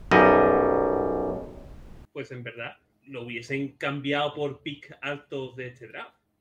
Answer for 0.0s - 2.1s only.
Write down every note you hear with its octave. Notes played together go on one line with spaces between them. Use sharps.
B1 F#2 G3 D#5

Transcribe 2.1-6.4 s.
fuesen verdad, lo hubiesen cambiado por pick altos de este draft.